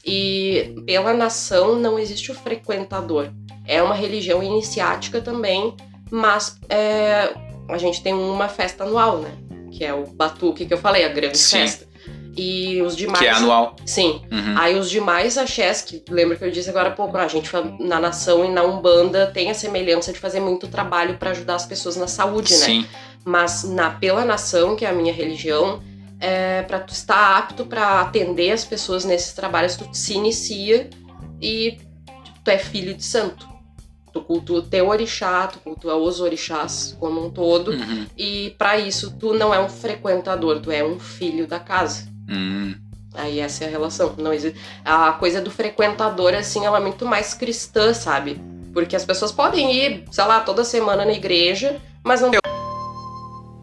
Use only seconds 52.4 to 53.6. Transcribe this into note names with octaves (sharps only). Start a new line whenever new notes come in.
D#1 D5 C6 G7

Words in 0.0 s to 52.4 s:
E pela nação não existe o frequentador. É uma religião iniciática também, mas é, a gente tem uma festa anual, né? Que é o Batuque que eu falei, a grande Sim. festa. E os demais. Que é anual. Sim. Uhum. Aí os demais axés, que lembra que eu disse agora há pouco, a gente na nação e na Umbanda tem a semelhança de fazer muito trabalho pra ajudar as pessoas na saúde, né? Sim. Mas na pela nação, que é a minha religião, é para tu estar apto pra atender as pessoas nesses trabalhos, tu se inicia e tu é filho de santo. Tu cultua o teu orixá, tu cultua os orixás como um todo. Uhum. E pra isso tu não é um frequentador, tu é um filho da casa. Hum. Aí essa é a relação. Não existe. A coisa do frequentador, assim, ela é muito mais cristã, sabe? Porque as pessoas podem ir, sei lá, toda semana na igreja, mas não Eu tem